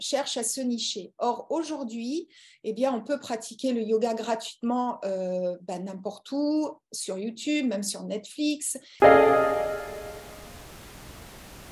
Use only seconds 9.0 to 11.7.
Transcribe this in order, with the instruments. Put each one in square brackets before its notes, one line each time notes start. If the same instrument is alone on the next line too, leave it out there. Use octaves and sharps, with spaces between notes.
[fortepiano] G#4 A4 D5 D#5 F5